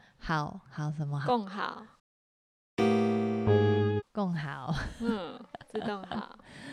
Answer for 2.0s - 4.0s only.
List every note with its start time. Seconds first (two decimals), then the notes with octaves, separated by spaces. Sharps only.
2.78 A2 A#3 B3 G4
3.47 G#2 G#4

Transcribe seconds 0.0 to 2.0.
好好什么好？共好，